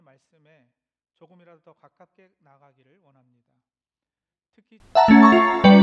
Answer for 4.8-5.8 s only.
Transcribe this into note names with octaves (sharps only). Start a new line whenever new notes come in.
E5 F#5 A5 A#5
A3 C#4
A#5 C#6 A6
F4
G3 B4 D5 G5 C#7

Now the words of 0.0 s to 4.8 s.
말씀에 조금이라도 더 가깝게 나가기를 원합니다. 특히